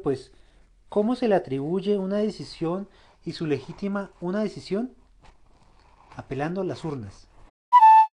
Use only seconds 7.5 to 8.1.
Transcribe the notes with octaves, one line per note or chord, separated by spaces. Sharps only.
B5
A5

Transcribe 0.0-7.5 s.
pues, ¿cómo se le atribuye una decisión y su legítima una decisión? Apelando a las urnas.